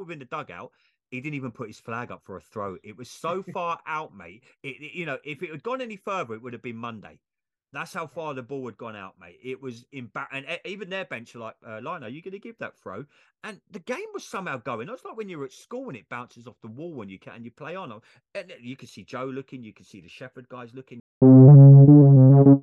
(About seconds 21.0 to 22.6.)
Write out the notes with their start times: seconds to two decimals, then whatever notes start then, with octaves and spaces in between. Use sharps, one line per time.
21.22 C3
21.48 D3
21.55 C#3
21.88 D3
22.02 C#3
22.16 C3
22.30 C#3
22.46 C#3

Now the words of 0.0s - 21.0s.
within the dugout. He didn't even put his flag up for a throw. It was so far out, mate. It, it, you know, if it had gone any further, it would have been Monday. That's how far the ball had gone out, mate. It was in embarrassing. And even their bench are like, uh, Lino, you going to give that throw? And the game was somehow going. It's like when you're at school and it bounces off the wall when you can and you play on. And you can see Joe looking, you can see the Shefford guys looking.